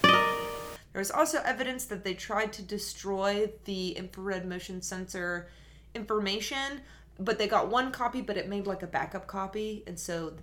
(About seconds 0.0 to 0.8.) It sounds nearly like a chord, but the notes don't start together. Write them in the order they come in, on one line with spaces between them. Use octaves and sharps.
D5 D#5 A#4